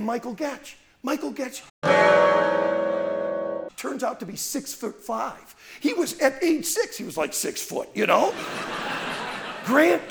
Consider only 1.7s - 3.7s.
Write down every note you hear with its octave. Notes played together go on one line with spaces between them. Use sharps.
E2 G#2 F#3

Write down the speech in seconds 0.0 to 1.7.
Michael Getch. Michael Getch